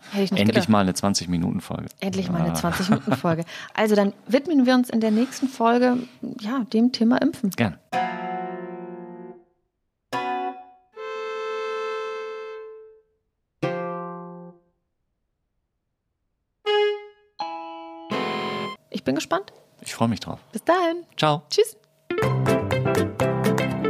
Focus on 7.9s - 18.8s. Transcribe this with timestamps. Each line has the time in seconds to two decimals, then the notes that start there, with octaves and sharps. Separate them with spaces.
7.92 F3 F#3 A#3 E4
10.13 B3 C#4 F#4 B4
10.96 A4 C5
13.63 F3 G4 C5
16.67 G#4
17.40 E4 G#5
18.11 G#3 A3 C4 F#4 B4 C6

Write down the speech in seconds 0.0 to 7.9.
Endlich gedacht. mal eine 20-Minuten-Folge. Endlich mal eine 20-Minuten-Folge. Also dann widmen wir uns in der nächsten Folge ja, dem Thema Impfen. Gern.